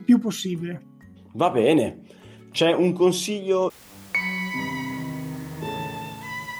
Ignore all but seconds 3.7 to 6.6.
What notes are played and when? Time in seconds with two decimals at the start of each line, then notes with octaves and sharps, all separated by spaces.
3.85 G2
4.15 F#3 B5 C#7
4.54 E2 G2 C3 D#3
4.88 E2 D#3 E3
5.62 A2 C#3 A5
6.22 B5